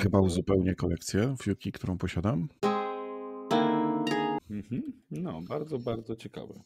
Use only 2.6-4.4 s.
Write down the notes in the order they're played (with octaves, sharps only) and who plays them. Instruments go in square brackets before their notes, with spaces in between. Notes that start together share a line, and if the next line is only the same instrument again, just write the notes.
[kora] G#3 C4 G#4
[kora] D3 D#3 E4 [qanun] A#3
[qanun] G#4 A#5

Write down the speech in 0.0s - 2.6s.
Chyba uzupełnię kolekcję fiuki, którą posiadam.